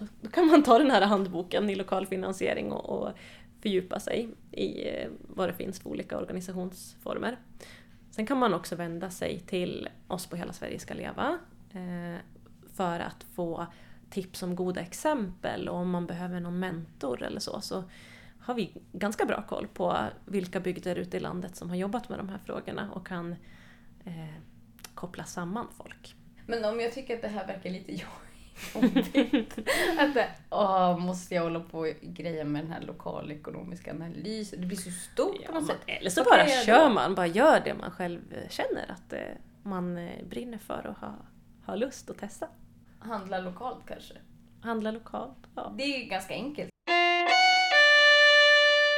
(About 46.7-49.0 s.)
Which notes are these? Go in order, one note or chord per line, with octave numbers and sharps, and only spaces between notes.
F4
F#5
D5